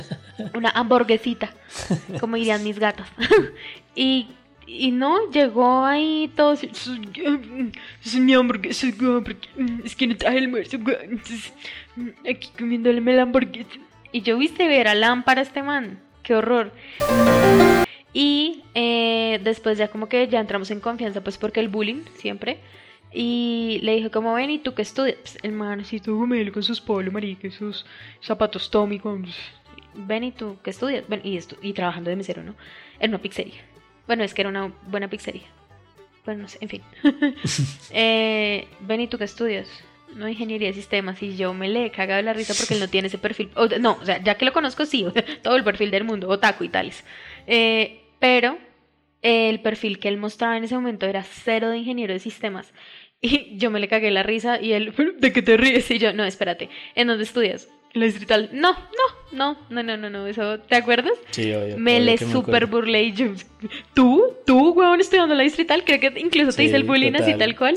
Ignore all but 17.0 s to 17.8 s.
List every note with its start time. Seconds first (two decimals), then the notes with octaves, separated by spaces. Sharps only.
17.01 D5
17.09 A#2 C5
17.19 D5
17.26 A#1 C5
17.43 A#2 G4
17.60 F4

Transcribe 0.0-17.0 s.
Una hamburguesita, como dirían mis gatas. y, y no, llegó ahí todo. así, Es mi hamburguesa, porque, mm, es que no traje almuerzo. güey, entonces, mm, Aquí comiéndole la hamburguesa. Y yo viste ver a lámpara este man. Qué horror.